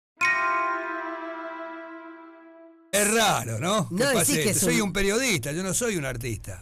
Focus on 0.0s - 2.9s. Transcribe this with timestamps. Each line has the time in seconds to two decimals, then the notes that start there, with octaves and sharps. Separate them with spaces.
0.21 E4 F4 G4 A#6 C#7 D#7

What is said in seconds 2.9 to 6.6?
Es raro, ¿no? No ¿Qué decís que Soy un- un periodista, yo no soy un artista.